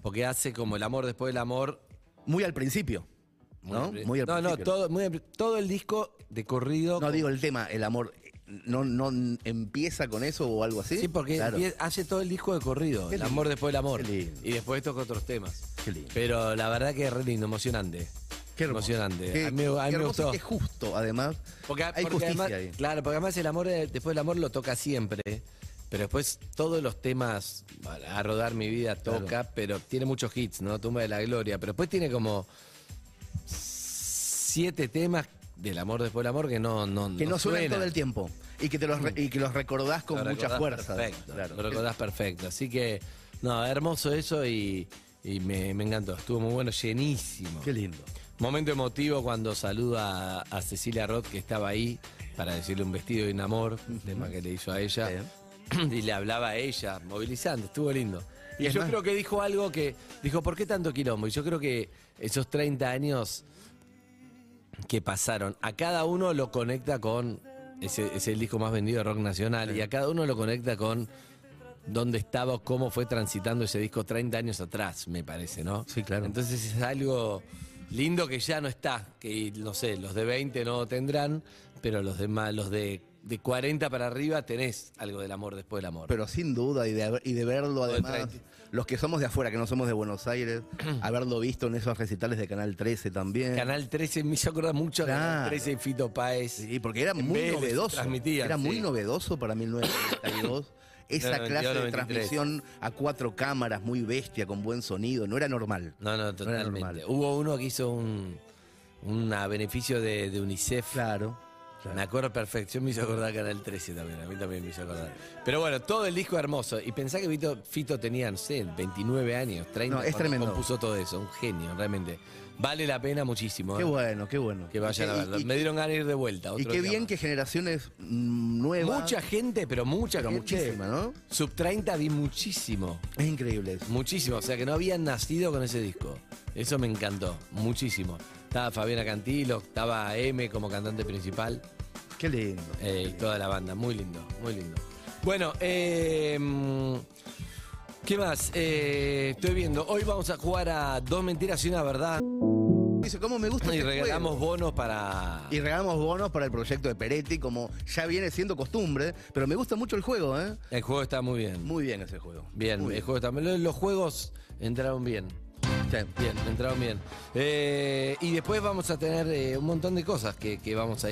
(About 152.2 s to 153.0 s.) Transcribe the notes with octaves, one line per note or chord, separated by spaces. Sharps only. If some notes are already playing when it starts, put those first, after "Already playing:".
Already playing: B3
A2
F#3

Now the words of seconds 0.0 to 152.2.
Porque hace como el amor después del amor. Muy al principio. ¿No? Muy al- Muy al no, no, todo, muy todo el disco de corrido. No digo el tema, el amor. ¿No, no empieza con eso o algo así? Sí, porque Claro. hace todo el disco de corrido. Qué el lindo. amor después del amor. Qué lindo. Y después toca otros temas. Qué lindo. Pero la verdad que es re lindo, emocionante. Qué hermoso. emocionante. Qué- a mí, a mí qué me gustó. qué justo, además. Porque, Hay porque justicia además, ahí. Claro, porque además el amor después del amor lo toca siempre. Pero después todos los temas, a rodar mi vida toca, pero tiene muchos hits, ¿no? Tumba de la Gloria. Pero después tiene como siete temas del amor después del amor que no no Que no, suenan suenan. todo el tiempo. Y que, te los, re- y que los recordás con Lo mucha recordás fuerza. Perfecto, Claro. lo recordás perfecto. Así que, no, hermoso eso y, y me, me encantó. Estuvo muy bueno, llenísimo. Qué lindo. Momento emotivo cuando saluda a, a Cecilia Roth, que estaba ahí, para decirle un vestido y un amor, tema que le hizo a ella. Y le hablaba a ella, movilizante, estuvo lindo. Y, Y es yo más- creo que dijo algo que. Dijo, ¿por qué tanto quilombo? Y yo creo que esos 30 años que pasaron, a cada uno lo conecta con. Ese es el disco más vendido de rock nacional, y a cada uno lo conecta con dónde estaba cómo fue transitando ese disco 30 años atrás, me parece, ¿no? Sí, claro. Entonces es algo lindo que ya no está, que no sé, los de 20 no tendrán, pero los demás, los de, de 40 para arriba tenés algo del amor después del amor. Pero sin duda, y de, haber- y de verlo además, 30. los que somos de afuera, que no somos de Buenos Aires, haberlo visto en esos recitales de Canal 13 también. Canal 13 me hizo acordar mucho de Canal Claro. 13 y Fito Páez. Sí, porque era muy Vélez novedoso. era muy novedoso para 1992. Esa 92, clase de 93. transmisión a cuatro cámaras, muy bestia, con buen sonido, no era normal. No, no, era totalmente. normal. Hubo uno que hizo un una beneficio de, de UNICEF. Claro. Me acuerdo perfecto. Yo me hizo acordar Canal 13 también. A mí también me hizo acordar. Pero bueno, todo el disco hermoso. Y pensá que Fito, Fito tenía, no sé, 29 años, 30 No, es tremendo. compuso todo eso. Un genio, realmente. Vale la pena muchísimo. Qué ¿eh? bueno, qué bueno. Que vayan Y- a verlo. y- me dieron ganas de ir de vuelta. Y qué bien que generaciones mm, nuevas. Mucha gente, pero mucha Pero gente. muchísima, ¿no? Sub 30 vi muchísimo. Es increíble. eso. Muchísimo. O sea, que no habían nacido con ese disco. Eso me encantó. Muchísimo. Estaba Fabiana Cantilo, estaba M como cantante principal. Qué lindo. Eh, y toda la banda, muy lindo, muy lindo. Bueno, eh, ¿qué más? Eh, estoy viendo, hoy vamos a jugar a Dos Mentiras y una Verdad.